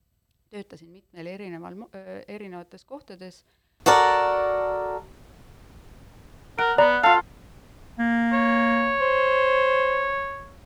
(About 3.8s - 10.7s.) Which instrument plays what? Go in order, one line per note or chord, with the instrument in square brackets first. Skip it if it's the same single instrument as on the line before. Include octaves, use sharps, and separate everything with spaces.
[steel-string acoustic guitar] F#4 A4 A#4 D5
[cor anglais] A#4 [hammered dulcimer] F#5 [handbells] D7
[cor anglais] B3 [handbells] D5 A#5
[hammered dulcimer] F4 A4 [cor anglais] F5
[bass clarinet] A#3
[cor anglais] C#5
[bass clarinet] C5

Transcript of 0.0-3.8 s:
töötasin mitmel erineval, äh, erinevates kohtades,